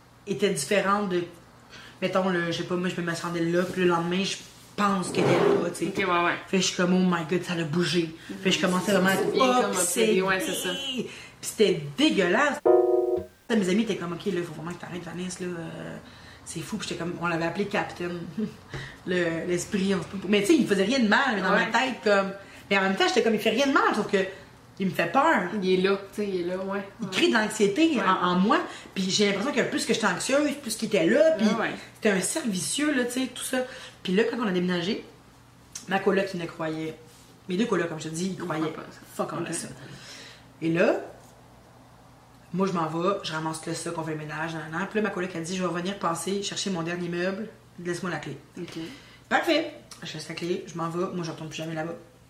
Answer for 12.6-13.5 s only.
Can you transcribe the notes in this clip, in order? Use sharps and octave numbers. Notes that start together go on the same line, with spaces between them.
F4 F#4 A#4 B4 D#5